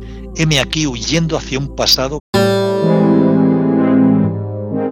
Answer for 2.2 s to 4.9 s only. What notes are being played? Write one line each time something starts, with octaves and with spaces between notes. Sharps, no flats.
A2 G3
E3 G#3 C4
A2
E3 G#3 C4
G#2
D#3 G#3 C4